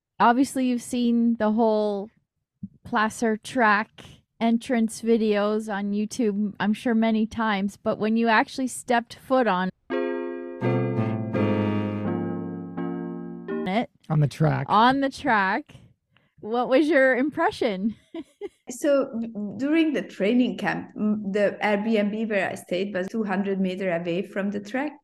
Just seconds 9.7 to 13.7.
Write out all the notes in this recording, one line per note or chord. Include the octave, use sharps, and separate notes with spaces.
C4 F4 G#4 C5
B2 G3 C4 F4 A4 C5
A2
G#2 G3 C4 F4 A4 C5
F3 A#3 C#4 F4
F3 A#3 C#4 F4
A#3 D#4 G4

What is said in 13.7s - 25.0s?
it, on the track. On the track, what was your impression? so during the training camp, the Airbnb where I stayed was 200 meter away from the track.